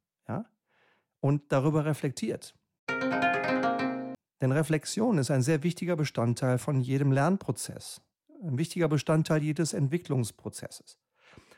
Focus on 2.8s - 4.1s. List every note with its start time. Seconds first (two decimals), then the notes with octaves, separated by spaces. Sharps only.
2.88 C3 A#4
3.01 C4
3.11 F3 G#3 D#4
3.22 F4
3.33 C3 G#4
3.44 C4 D#4
3.55 G#3
3.63 A#3
3.78 C3 C4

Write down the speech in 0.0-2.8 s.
Ja? Und darüber reflektiert.